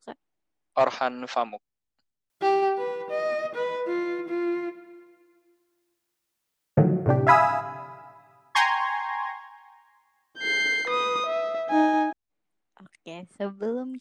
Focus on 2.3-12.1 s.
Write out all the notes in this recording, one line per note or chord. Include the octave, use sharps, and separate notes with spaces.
G4
B4
D#5
B4
F4
F4
A2 D3 D#3 F3 F#3
A2 C3 D4 G4
E5 F5 G#5 B5 D#6 E6
G5 G#5 A#5 C6 C#6 G#6
G6 C7
B4 D#6
E5
D#4 G#5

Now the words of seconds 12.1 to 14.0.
Oke, sebelum